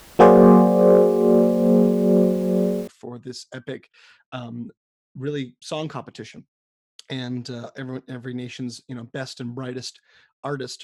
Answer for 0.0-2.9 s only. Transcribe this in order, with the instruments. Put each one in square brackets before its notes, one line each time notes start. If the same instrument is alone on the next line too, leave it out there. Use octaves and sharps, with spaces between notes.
[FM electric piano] F#3 A#3 F#4 G#4 C5 D5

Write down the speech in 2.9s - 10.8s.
for this epic, um, really song competition. And uh, every every nation's you know best and brightest artist